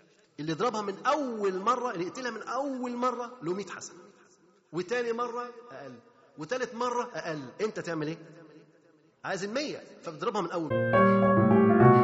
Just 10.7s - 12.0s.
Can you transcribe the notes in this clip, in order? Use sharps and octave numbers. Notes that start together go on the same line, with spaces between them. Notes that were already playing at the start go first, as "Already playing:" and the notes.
Already playing: A#2 C5
G3 C#5
C#5
A2
G4
F4
B2 F#4